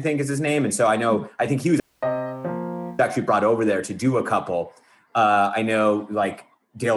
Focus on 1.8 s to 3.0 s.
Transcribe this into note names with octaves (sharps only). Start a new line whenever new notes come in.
C3 D#5
F3 A#3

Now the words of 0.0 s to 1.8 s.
think is his name. And so I know I think he was